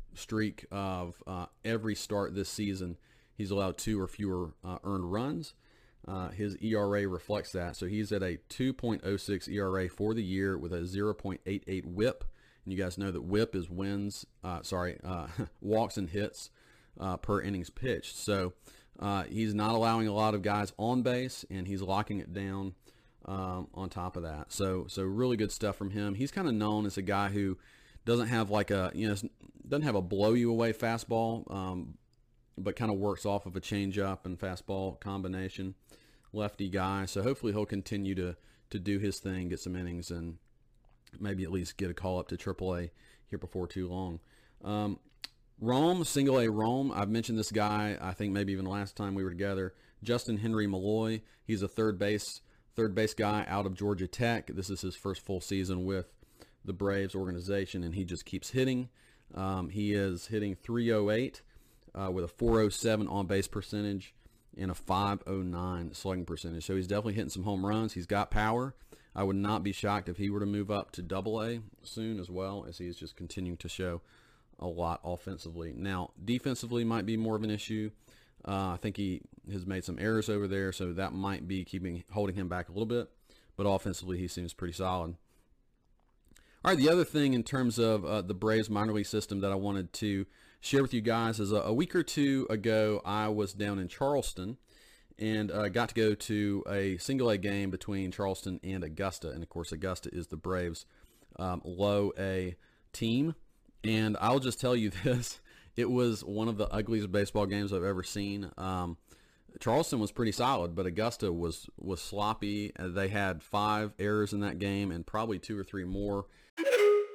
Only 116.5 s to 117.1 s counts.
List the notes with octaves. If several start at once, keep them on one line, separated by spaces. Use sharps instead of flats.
E4
C#5
B4
G#4